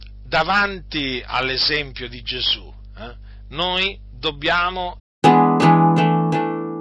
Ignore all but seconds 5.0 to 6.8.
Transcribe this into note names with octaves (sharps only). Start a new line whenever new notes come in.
E3 G#3 B3 D4
E3 G#3 B3 D4
E3 A3 D4
E3 A3 D4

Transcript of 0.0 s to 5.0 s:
davanti all'esempio di Gesù, eh, noi dobbiamo...